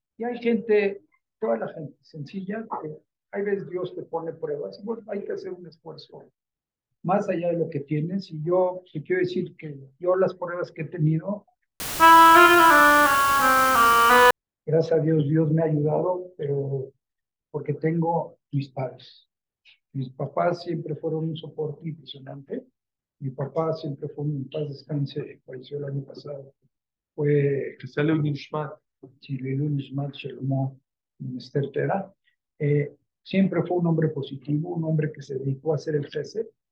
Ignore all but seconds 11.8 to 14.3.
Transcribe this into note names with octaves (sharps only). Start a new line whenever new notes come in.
E4
F4
F4
E4
D4
C#4
C4
A#3
B3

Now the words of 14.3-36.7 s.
gracias a Dios, Dios me ha ayudado, pero porque tengo mis padres. Mis papás siempre fueron un soporte impresionante. Mi papá siempre fue un paz descanse, falleció el año pasado. Fue... Que sale un Ishmat. Sí, un Ishmat, Shalom, eh, siempre fue un hombre positivo, un hombre que se dedicó a hacer el jefe